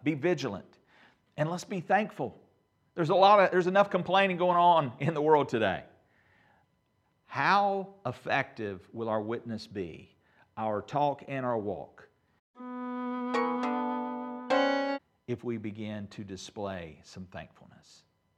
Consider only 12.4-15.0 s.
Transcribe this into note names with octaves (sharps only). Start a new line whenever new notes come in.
B3
E3 A#4 C#6
D3
G3 C#4 C5 F#5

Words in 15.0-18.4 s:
if we begin to display some thankfulness?